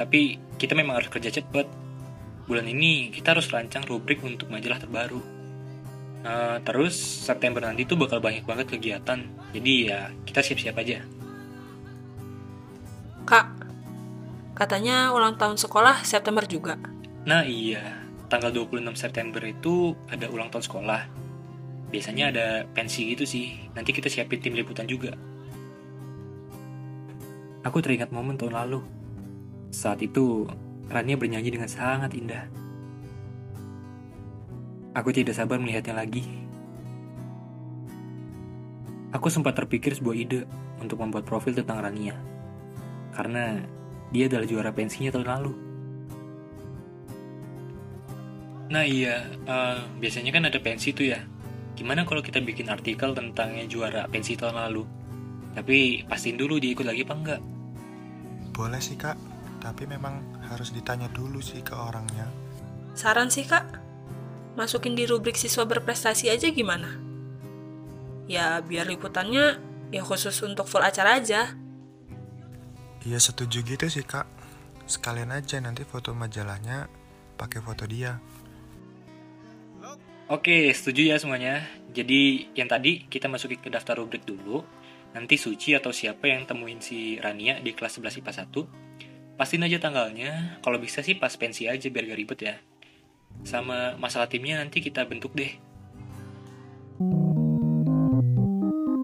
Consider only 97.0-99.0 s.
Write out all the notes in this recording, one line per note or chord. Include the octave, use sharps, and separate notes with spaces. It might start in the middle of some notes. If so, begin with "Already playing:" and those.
Already playing: F#3
D#3
A#3
D#3
C4
B2
G3
D#4
C4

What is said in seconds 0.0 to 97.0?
tapi kita memang harus kerja cepat. Bulan ini kita harus rancang rubrik untuk majalah terbaru. Uh, terus September nanti tuh bakal banyak banget kegiatan, jadi ya kita siap-siap aja. Kak, katanya ulang tahun sekolah September juga. Nah iya, tanggal 26 September itu ada ulang tahun sekolah. Biasanya ada pensi gitu sih, nanti kita siapin tim liputan juga. Aku teringat momen tahun lalu. Saat itu, Rania bernyanyi dengan sangat indah. Aku tidak sabar melihatnya lagi. Aku sempat terpikir sebuah ide untuk membuat profil tentang Rania. Karena dia adalah juara pensinya tahun lalu. Nah iya, uh, biasanya kan ada pensi tuh ya. Gimana kalau kita bikin artikel tentangnya juara pensi tahun lalu? Tapi pastiin dulu dia ikut lagi apa enggak? Boleh sih kak, tapi memang harus ditanya dulu sih ke orangnya. Saran sih kak, masukin di rubrik siswa berprestasi aja gimana? Ya biar liputannya ya khusus untuk full acara aja. Iya setuju gitu sih kak. Sekalian aja nanti foto majalahnya pakai foto dia. Oke, setuju ya semuanya. Jadi yang tadi kita masukin ke daftar rubrik dulu. Nanti Suci atau siapa yang temuin si Rania di kelas 11 IPA 1. Pastiin aja tanggalnya. Kalau bisa sih pas pensi aja biar gak ribet ya. Sama masalah timnya nanti kita bentuk deh.